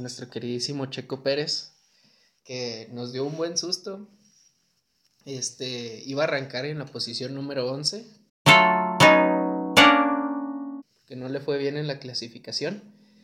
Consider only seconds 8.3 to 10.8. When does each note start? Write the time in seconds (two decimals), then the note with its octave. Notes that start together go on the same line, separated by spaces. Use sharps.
8.46 F#3 A3 F4 A4
9.00 F#3 B3 C#4 D#4
9.77 A#3 C#4 D4 A#4 F5 F#5